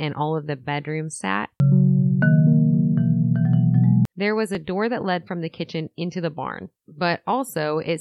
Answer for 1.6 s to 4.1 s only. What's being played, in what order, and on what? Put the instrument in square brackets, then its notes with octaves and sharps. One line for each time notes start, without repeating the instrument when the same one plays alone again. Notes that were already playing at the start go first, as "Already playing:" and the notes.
Already playing: [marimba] C#3 [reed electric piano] F#3
[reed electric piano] F#3
B2
[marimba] D#3 [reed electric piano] A#3
[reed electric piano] A#3
F#3
[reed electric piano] B2 [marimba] E3
[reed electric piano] B2
[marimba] E3
F#3
[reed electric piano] B2 [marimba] E3
[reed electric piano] B2 [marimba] F#3
[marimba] G#3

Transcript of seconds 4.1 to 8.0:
There was a door that led from the kitchen into the barn, but also it